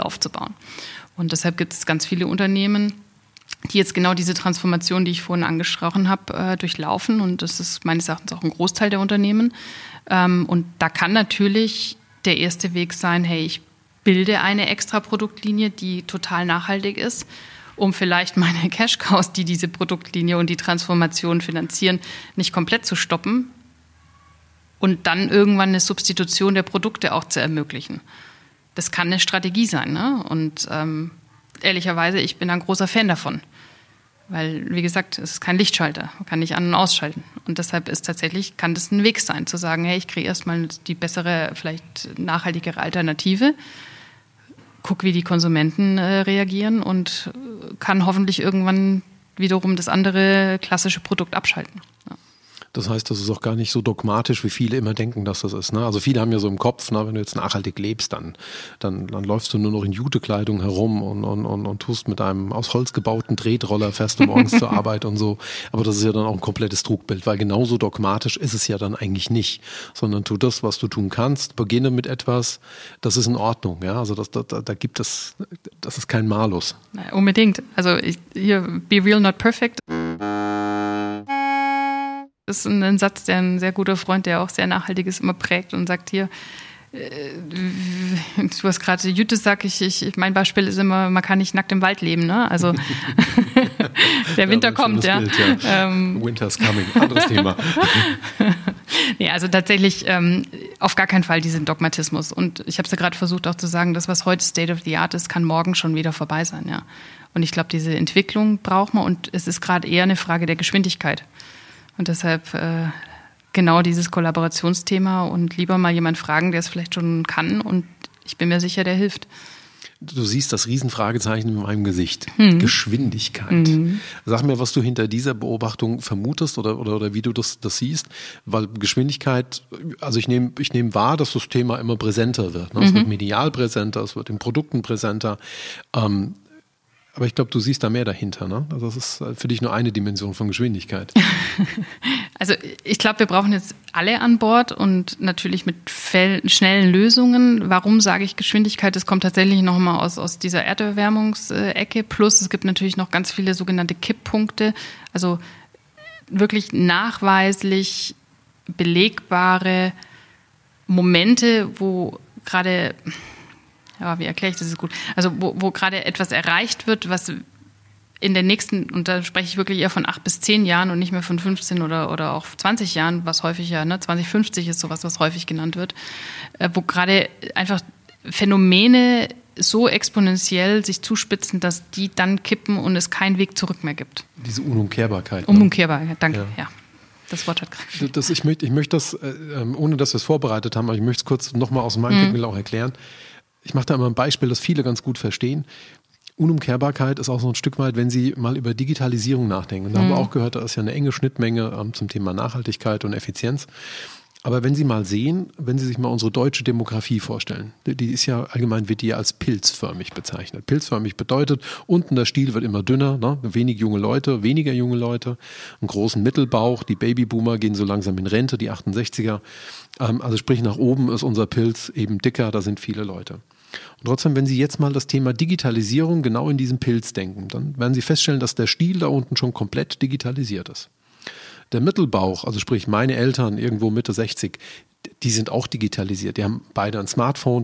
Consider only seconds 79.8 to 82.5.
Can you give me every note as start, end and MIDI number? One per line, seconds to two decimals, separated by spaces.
79.89 80.12 40
80.21 81.18 44
81.29 82.21 61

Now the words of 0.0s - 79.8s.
aufzubauen. Und deshalb gibt es ganz viele Unternehmen, die jetzt genau diese Transformation, die ich vorhin angesprochen habe, äh, durchlaufen. Und das ist meines Erachtens auch ein Großteil der Unternehmen. Ähm, und da kann natürlich der erste Weg sein, hey, ich bilde eine extra Produktlinie, die total nachhaltig ist, um vielleicht meine Cash Cows, die diese Produktlinie und die Transformation finanzieren, nicht komplett zu stoppen und dann irgendwann eine Substitution der Produkte auch zu ermöglichen. Das kann eine Strategie sein. Ne? Und ähm, ehrlicherweise, ich bin ein großer Fan davon. Weil, wie gesagt, es ist kein Lichtschalter, man kann nicht an- und ausschalten. Und deshalb ist tatsächlich, kann das ein Weg sein, zu sagen, hey, ich kriege erstmal die bessere, vielleicht nachhaltigere Alternative gucke, wie die Konsumenten äh, reagieren und kann hoffentlich irgendwann wiederum das andere klassische Produkt abschalten. Ja. Das heißt, das ist auch gar nicht so dogmatisch, wie viele immer denken, dass das ist. Ne? Also viele haben ja so im Kopf, ne, wenn du jetzt nachhaltig lebst, dann, dann, dann läufst du nur noch in Jutekleidung herum und, und, und, und tust mit einem aus Holz gebauten Tretroller, fährst du morgens zur Arbeit und so. Aber das ist ja dann auch ein komplettes Trugbild, weil genauso dogmatisch ist es ja dann eigentlich nicht, sondern tu das, was du tun kannst, beginne mit etwas, das ist in Ordnung. Ja? Also das, da, da gibt es, das ist kein Malus. Unbedingt. Also ich, hier, be real, not perfect